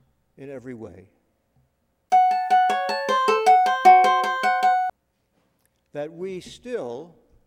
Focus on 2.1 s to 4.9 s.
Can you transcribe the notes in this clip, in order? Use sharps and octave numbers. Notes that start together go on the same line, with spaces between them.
F#5
A5
F#5
C#5
A5
C5
A4
F#5
C5
F#4
C5
C5
F#5
F#5